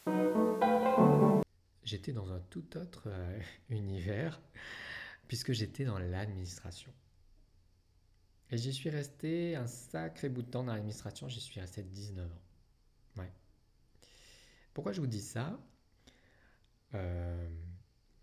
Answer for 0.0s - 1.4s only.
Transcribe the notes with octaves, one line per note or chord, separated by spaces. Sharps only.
F#3 D#4 B4
A3
B4 F5 G5
B4 C5
D3 F#3 A3 B3
D#3 G3 A3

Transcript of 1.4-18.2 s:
j'étais dans un tout autre univers, puisque j'étais dans l'administration. Et j'y suis resté un sacré bout de temps dans l'administration, j'y suis resté 19 ans. Pourquoi je vous dis ça? Euh,